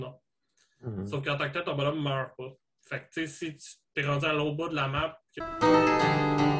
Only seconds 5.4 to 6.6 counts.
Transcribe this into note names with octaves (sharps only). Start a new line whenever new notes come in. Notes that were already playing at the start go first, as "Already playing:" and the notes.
Already playing: E4
B2 G3 D#4
A4
G#4
D3 G3 G#4
D3 G3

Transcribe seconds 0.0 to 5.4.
non. Mm-hmm. Sauf qu'en tant que tel, ton bonhomme meurt pas. Fait que, tu sais, si tu es rendu à l'autre bas de la map, que